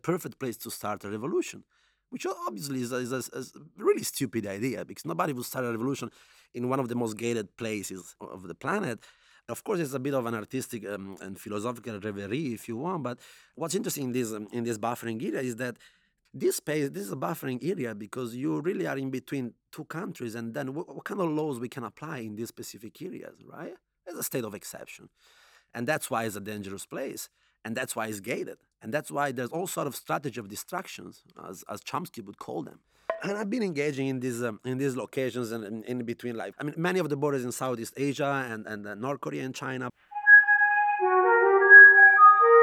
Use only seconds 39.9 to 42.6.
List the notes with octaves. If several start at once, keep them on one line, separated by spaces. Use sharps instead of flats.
G#5
G#6
G#5
G#5
F#4
A#4
G4
G#6
G5
D#6
A#4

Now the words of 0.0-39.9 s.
perfect place to start a revolution which obviously is a, is, a, is a, really stupid idea because nobody would start a revolution in one of the most gated places of the planet. Of course, it's a bit of an artistic um, and philosophical reverie, if you want. But what's interesting in this um, in this buffering area is that this space, this is a buffering area because you really are in between two countries, and then what, what kind of laws we can apply in these specific areas, right? It's a state of exception, and that's why it's a dangerous place and that's why it's gated. And that's why there's all sort of strategy of distractions as, as chomsky would call them. And i've been engaging in these um, in these locations and in, in, between life. i mean many of the borders in southeast asia and and the north korea and china